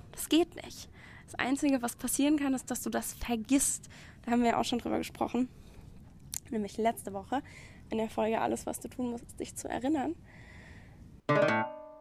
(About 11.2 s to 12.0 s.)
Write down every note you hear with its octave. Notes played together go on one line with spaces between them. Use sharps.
D3
G#3
D#3
A2